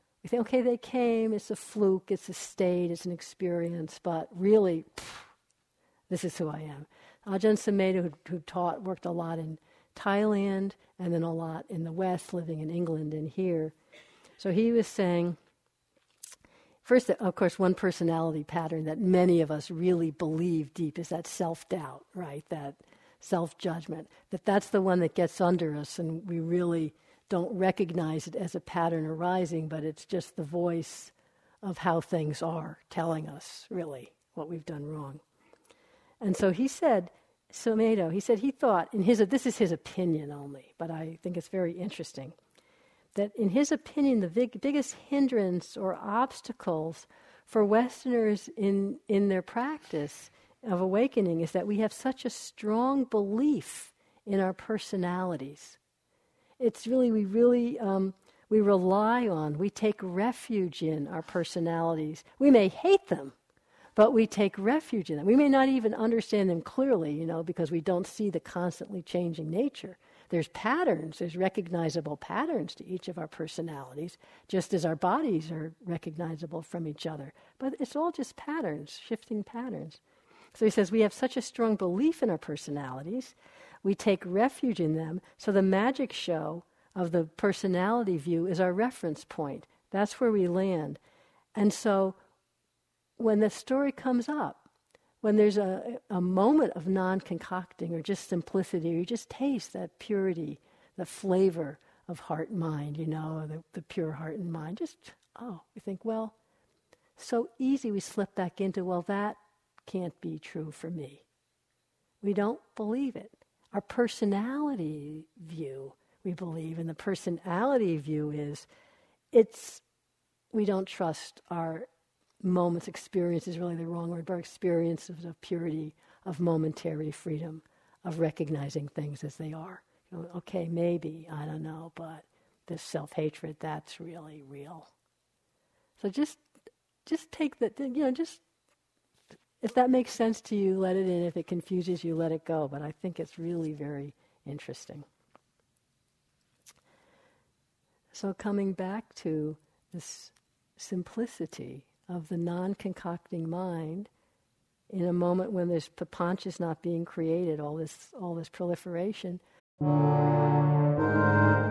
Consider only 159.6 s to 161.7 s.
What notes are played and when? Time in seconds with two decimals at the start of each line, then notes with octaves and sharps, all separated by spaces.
159.81 A#2 D3 F#3
160.98 D2 G#2 A#4 C5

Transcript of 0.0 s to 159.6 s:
We think, okay, they came, it's a fluke, it's a state, it's an experience, but really, this is who I am. Ajahn Sumedho, who, who taught, worked a lot in Thailand and then a lot in the West, living in England and here. So he was saying, First, of course, one personality pattern that many of us really believe deep is that self doubt, right? That self judgment. That that's the one that gets under us, and we really don't recognize it as a pattern arising, but it's just the voice of how things are telling us, really, what we've done wrong. And so he said, Sumedho, he said he thought, in his, this is his opinion only, but I think it's very interesting that, in his opinion, the big, biggest hindrance or obstacles for Westerners in, in their practice of awakening is that we have such a strong belief in our personalities. It's really, we really, um, we rely on, we take refuge in our personalities. We may hate them, but we take refuge in them. We may not even understand them clearly, you know, because we don't see the constantly changing nature. There's patterns, there's recognizable patterns to each of our personalities, just as our bodies are recognizable from each other. But it's all just patterns, shifting patterns. So he says we have such a strong belief in our personalities, we take refuge in them. So the magic show of the personality view is our reference point. That's where we land. And so when the story comes up, when there's a, a moment of non concocting or just simplicity, or you just taste that purity, the flavor of heart and mind, you know, the, the pure heart and mind, just, oh, we think, well, so easy we slip back into, well, that can't be true for me. We don't believe it. Our personality view, we believe, and the personality view is it's, we don't trust our moments, experience is really the wrong word, but experience of purity, of momentary freedom, of recognizing things as they are. You know, okay, maybe, I don't know, but this self hatred, that's really real. So just just take that, you know, just if that makes sense to you, let it in. If it confuses you, let it go. But I think it's really very interesting. So coming back to this simplicity of the non concocting mind in a moment when there's papancha is not being created, all this, all this proliferation.